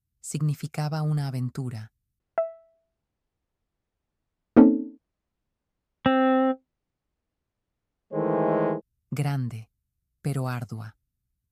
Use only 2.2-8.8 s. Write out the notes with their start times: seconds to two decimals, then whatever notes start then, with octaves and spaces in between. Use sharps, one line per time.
2.38 E5
4.57 A#3 C4 C#4 D#4 A4
6.06 C4
8.14 D#3 E3 G#3 A3 C5